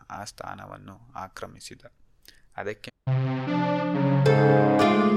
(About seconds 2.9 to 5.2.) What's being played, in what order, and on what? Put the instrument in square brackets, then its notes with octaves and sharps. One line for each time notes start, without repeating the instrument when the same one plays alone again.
[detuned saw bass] C3
[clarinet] F3 [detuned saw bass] D4
[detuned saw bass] C#3 [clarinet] F#3
[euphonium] G#2 [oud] A4 [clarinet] C5
[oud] G#3 A3 F4 [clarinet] D6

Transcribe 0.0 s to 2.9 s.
ಆ ಸ್ಥಾನವನ್ನು ಆಕ್ರಮಿಸಿದ. ಅದಕ್ಕೆ